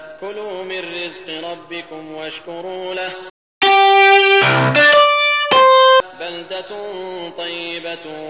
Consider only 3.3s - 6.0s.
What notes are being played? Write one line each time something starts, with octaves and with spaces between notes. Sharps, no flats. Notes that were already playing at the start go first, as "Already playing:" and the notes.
G4
C2
D4
D5
C5